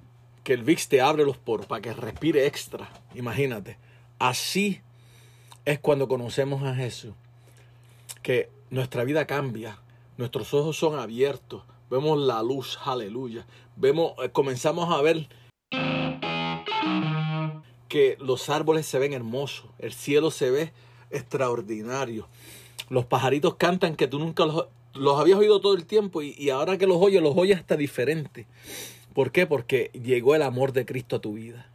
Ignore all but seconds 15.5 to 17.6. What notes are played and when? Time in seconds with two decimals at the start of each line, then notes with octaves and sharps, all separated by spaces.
15.73 D#2 C4
16.23 E2 G#4
16.68 G#4 A5
16.82 F#3 D#4
17.02 D#3